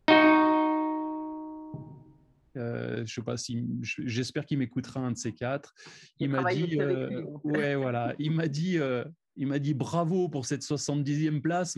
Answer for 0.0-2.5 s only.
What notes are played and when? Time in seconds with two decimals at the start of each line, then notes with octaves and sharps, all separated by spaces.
0.08 D#4 F#4